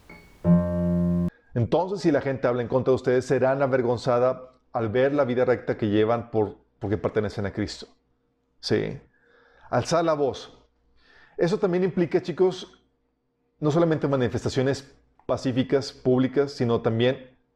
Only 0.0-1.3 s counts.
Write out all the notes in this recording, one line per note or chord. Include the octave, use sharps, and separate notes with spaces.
C#7
F2